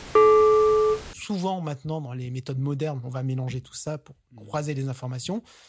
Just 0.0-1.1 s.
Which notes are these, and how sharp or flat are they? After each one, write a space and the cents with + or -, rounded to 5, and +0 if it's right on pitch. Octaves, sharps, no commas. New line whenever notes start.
A4 -40 D6 +0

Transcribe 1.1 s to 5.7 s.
Souvent, maintenant, dans les méthodes modernes, on va mélanger tout ça pour croiser les informations.